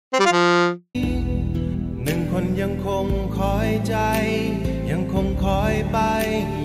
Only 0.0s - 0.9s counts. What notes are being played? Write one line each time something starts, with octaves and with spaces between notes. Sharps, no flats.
C4
G3
F4
F3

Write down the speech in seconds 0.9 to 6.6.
หนึ่งคนยังคงคอยใจยังคงคอยไป